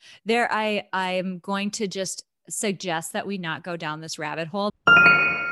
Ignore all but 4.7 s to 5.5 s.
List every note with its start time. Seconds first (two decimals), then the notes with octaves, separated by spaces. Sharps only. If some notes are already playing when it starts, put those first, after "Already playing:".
4.87 F6
4.96 D#7
5.06 C#7